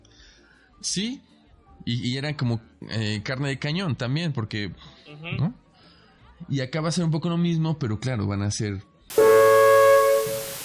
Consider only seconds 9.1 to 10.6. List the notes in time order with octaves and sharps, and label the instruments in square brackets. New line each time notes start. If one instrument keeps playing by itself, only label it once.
[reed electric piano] A4 [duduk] C#5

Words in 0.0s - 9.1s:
Sí. Y, y era como eh, carne de cañón también, porque. ¿no? Y acá va a ser un poco lo mismo, pero claro, van a ser